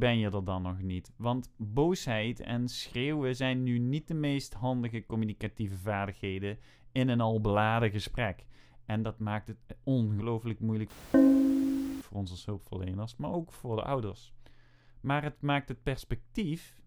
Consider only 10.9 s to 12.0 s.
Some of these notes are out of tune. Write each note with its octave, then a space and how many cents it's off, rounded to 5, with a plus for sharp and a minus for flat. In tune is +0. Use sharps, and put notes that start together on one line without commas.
C#4 -45 E4 -40 C5 +0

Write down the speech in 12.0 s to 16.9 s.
voor ons als hulpverleners, maar ook voor de ouders. Maar het maakt het perspectief